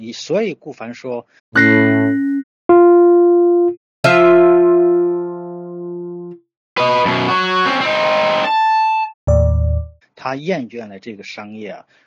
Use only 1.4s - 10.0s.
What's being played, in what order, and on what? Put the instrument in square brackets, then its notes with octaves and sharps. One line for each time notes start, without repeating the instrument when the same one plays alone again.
[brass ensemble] A2 [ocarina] C#4 [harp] F#6 A#6 C7
[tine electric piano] F4
[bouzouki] F3 F4 E5
[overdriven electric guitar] B4 D#5
F#2 B2
F#3 F#4
C4 C#4
C4 D#4
A5
[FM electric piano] D#2 A2 D5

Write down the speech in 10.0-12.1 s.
他厌倦了这个商业啊，